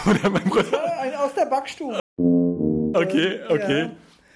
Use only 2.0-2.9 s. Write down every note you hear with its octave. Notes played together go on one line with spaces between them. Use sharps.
F2
D#2